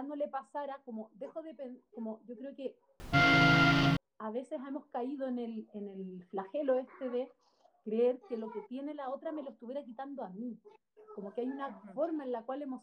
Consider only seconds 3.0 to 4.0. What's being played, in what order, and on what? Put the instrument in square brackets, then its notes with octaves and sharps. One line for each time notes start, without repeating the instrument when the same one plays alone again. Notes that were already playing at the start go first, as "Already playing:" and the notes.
[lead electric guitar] C#3 E3 [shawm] F5